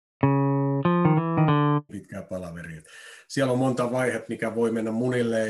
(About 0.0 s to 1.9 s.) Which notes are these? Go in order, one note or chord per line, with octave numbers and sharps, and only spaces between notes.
C#3
F3
D#3
E3
D#3
D3